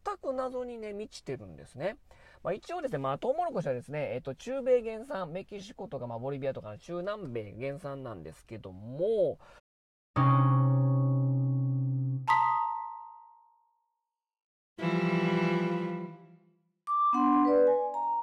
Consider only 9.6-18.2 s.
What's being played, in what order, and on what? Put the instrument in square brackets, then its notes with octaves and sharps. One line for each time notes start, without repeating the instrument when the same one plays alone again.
[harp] C3 C#4 D#4
[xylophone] A5 A#5 C6 D#6 B6
[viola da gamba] E3 F3 G3
[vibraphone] D6
B3 D4 F#5 C6
B4 D5
G#5
A#5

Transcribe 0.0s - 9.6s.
く謎にね、満ちてるんですね。まあ、一応ですね、まあ、トウモロコシはですね、えっ、と、中米原産、メキシコとか、まあ、ボリビアとかの中南米原産なんですけども、